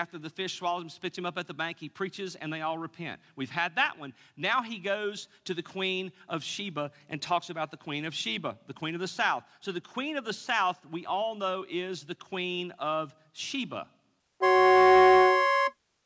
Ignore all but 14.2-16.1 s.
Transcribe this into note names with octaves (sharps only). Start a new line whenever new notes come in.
F#4 C#5 C6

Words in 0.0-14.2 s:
after the fish swallows him, spits him up at the bank. He preaches, and they all repent. We've had that one. Now he goes to the queen of Sheba and talks about the queen of Sheba, the queen of the south. So the queen of the south, we we all know is the queen of Sheba.